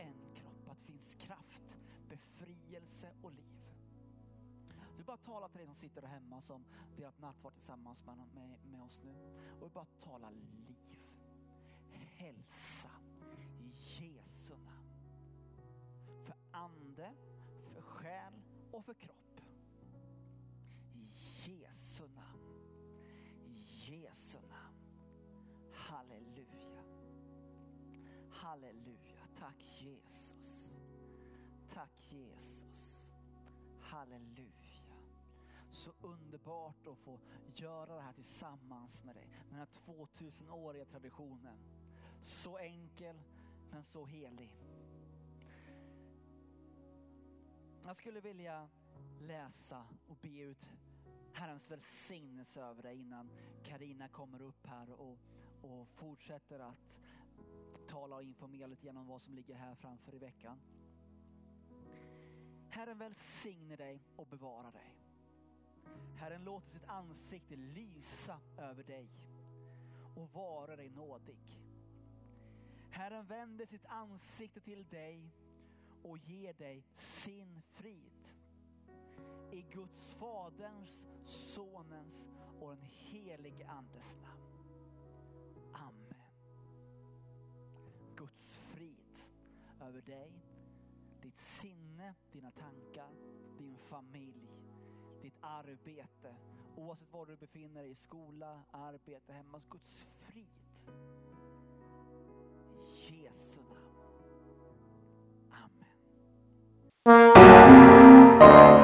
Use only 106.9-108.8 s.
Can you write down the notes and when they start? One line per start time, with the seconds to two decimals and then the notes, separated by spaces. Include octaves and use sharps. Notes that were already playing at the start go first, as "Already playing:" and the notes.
107.06 A#3
107.35 B1 G2 A#3 F#4
107.66 F2 C3
108.41 D2 D#5 C6